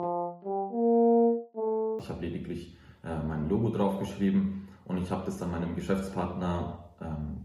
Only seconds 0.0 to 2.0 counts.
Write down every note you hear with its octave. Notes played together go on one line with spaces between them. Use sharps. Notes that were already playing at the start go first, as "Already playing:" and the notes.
Already playing: F3
G3
A#3
A3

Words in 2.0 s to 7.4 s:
Ich habe lediglich äh, mein Logo draufgeschrieben und ich habe das dann meinem Geschäftspartner ähm,